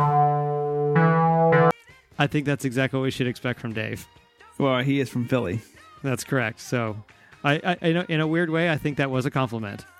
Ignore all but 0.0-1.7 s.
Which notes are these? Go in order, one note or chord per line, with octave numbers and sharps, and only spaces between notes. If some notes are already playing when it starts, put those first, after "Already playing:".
Already playing: D3
E3
D3